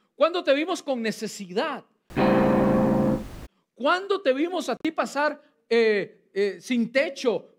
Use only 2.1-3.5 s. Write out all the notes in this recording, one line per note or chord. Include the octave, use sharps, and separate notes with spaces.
C#2 A2 G3 B3 C4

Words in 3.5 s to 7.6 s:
¿Cuándo te vimos a ti pasar eh, eh, sin techo?